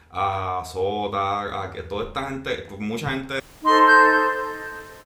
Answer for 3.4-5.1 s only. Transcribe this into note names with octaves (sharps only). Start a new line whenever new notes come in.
D#4 A4 C5 C6
G6